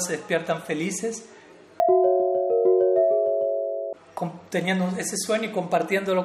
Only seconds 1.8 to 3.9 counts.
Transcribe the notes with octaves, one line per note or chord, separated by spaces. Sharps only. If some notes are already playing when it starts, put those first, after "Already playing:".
Already playing: E5 F5
F#4
C#5
F#4
C#5
A#4
F#4
C#5
E5
G#4
C#5
C#5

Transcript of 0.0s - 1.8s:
se despiertan felices